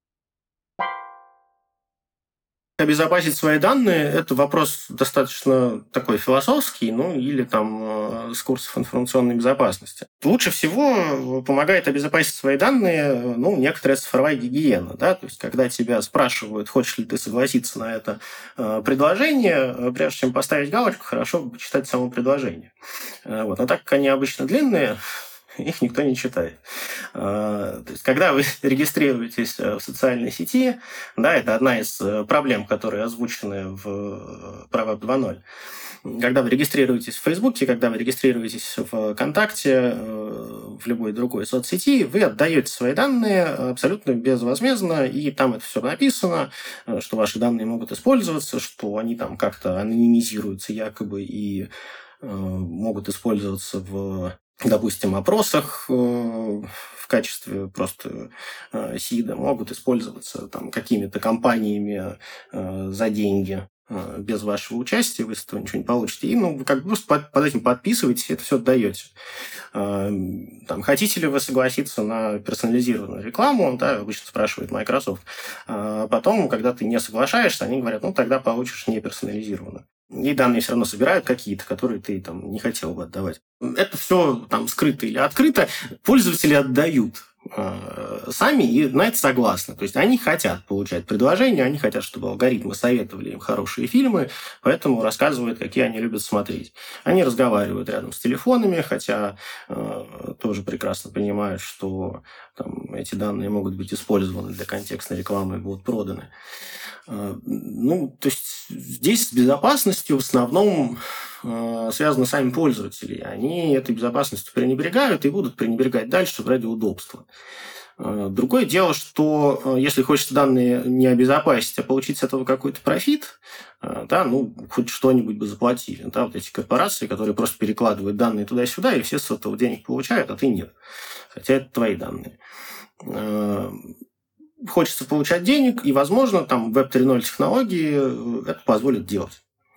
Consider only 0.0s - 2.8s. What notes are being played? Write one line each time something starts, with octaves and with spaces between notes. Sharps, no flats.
F5 G5 B5 C6 D6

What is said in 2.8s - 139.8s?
обезопасить свои данные, это вопрос достаточно такой философский, ну или там э, с курсов информационной безопасности. Лучше всего помогает обезопасить свои данные, ну, некоторая цифровая гигиена, да, то есть когда тебя спрашивают, хочешь ли ты согласиться на это э, предложение, э, прежде чем поставить галочку, хорошо почитать само предложение. Вот. Но так как они обычно длинные, их никто не читает. А, то есть, когда вы регистрируетесь э, в социальной сети, да, это одна из э, проблем, которые озвучены в э, Право 2.0. Когда вы регистрируетесь в Фейсбуке, когда вы регистрируетесь в ВКонтакте, в любой другой соцсети, вы отдаете свои данные абсолютно безвозмездно, и там это все написано, что ваши данные могут использоваться, что они там как-то анонимизируются якобы и могут использоваться в допустим, опросах э, в качестве просто э, СИДа могут использоваться там какими-то компаниями э, за деньги без вашего участия, вы с этого ничего не получите. И ну, вы как бы просто под, под этим подписываетесь, это все отдаете. Там, хотите ли вы согласиться на персонализированную рекламу, да, обычно спрашивает Microsoft. А потом, когда ты не соглашаешься, они говорят, ну, тогда получишь не персонализированную и данные все равно собирают какие-то, которые ты там не хотел бы отдавать. Это все там скрыто или открыто. Пользователи отдают э, сами и на это согласны. То есть они хотят получать предложения, они хотят, чтобы алгоритмы советовали им хорошие фильмы, поэтому рассказывают, какие они любят смотреть. Они разговаривают рядом с телефонами, хотя э, тоже прекрасно понимают, что там, эти данные могут быть использованы для контекстной рекламы и будут проданы. Э, ну, то есть здесь с безопасностью в основном э, связаны сами пользователи. Они этой безопасностью пренебрегают и будут пренебрегать дальше ради удобства. Э, другое дело, что если хочется данные не обезопасить, а получить с этого какой-то профит, да, ну, хоть что-нибудь бы заплатили. Да, вот эти корпорации, которые просто перекладывают данные туда-сюда, и все с этого денег получают, а ты нет. Хотя это твои данные хочется получать денег, и, возможно, там Web 3.0 технологии э, это позволит делать